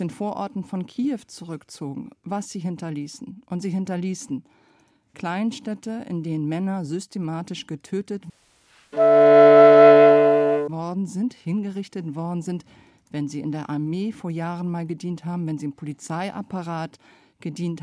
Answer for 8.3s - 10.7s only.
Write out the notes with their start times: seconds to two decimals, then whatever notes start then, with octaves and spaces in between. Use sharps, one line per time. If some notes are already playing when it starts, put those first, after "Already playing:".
8.98 D3 E5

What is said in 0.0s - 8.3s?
den Vororten von Kiew zurückzogen, was sie hinterließen. Und sie hinterließen Kleinstädte, in denen Männer systematisch getötet